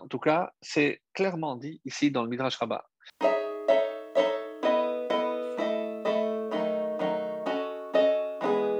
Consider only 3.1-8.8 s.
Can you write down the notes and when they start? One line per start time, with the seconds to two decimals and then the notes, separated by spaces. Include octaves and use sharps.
3.21 D#4 G#4 C#5 E5
3.68 D#4 A4 C#5 E5
4.15 D#4 A4 C#5 E5
4.63 B3 E4 A4 D#5
5.10 B3 E4 A4 D#5
5.57 A3 E4 A4 D#5
6.05 A3 E4 A4 D#5
6.51 D#3 F#3 A3 D#4
6.99 D#3 F#3 A3 D#4
7.46 C#4 F#4 A4 D#5
7.94 C#4 F#4 A4 D#5
8.41 E3 G#3 B3 D#4 G#4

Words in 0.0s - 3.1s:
En tout cas, c'est clairement dit ici dans le Midrash Rabbah.